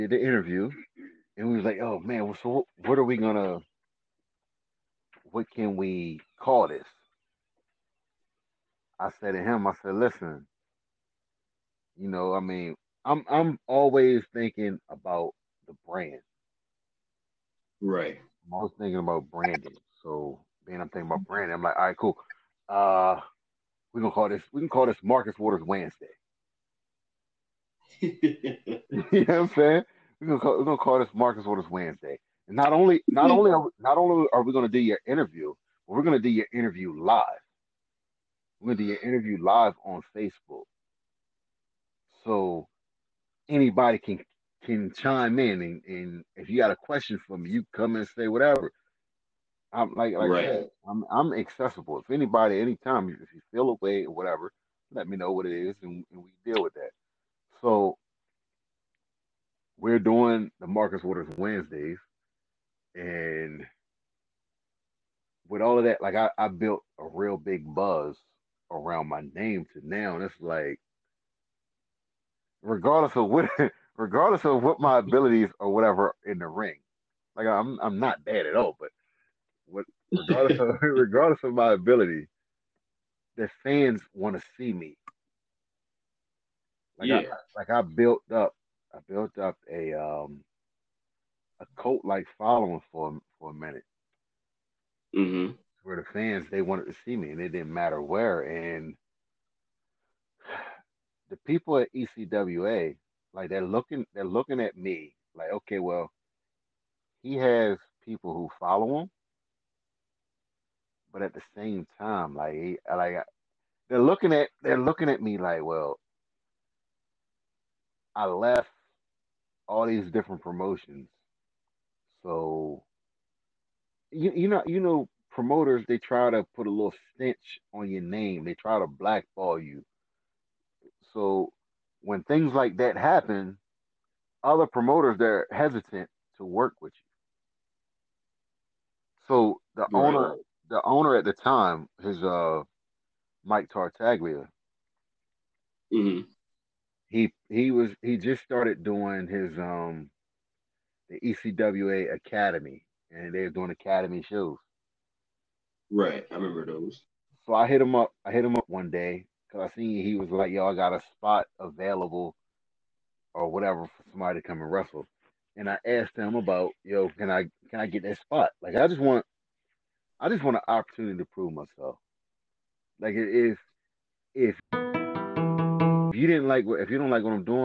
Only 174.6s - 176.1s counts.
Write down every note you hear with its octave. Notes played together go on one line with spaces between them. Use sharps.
B3
E4
G3
E3
E3
E3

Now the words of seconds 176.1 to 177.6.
you didn't like what if you don't like what I'm doing,